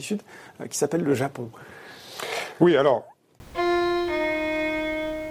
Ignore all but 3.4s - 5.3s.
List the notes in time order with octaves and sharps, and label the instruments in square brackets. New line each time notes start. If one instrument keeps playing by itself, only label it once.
[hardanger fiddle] F4
D#4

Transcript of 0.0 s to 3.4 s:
Sud euh, qui s'appelle le Japon. Oui, alors,